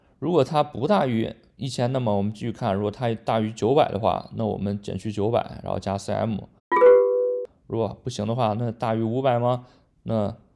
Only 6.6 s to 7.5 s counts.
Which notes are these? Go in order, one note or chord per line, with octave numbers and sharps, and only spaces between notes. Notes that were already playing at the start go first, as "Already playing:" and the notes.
F4 G4 G#4 B4